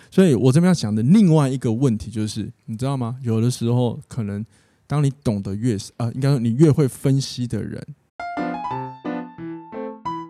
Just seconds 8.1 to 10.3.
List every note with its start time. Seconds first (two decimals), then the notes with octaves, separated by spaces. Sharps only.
8.20 F5
8.37 F3 B3 D4 F5
8.54 G#5
8.64 B5
8.70 C3 A5
9.05 F3 B3 D4
9.38 E3
9.72 A3 C4
10.05 E3 B5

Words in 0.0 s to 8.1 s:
所以我这边要讲的另外一个问题就是，你知道吗？有的时候可能。当你懂得越啊、呃，应该说你越会分析的人，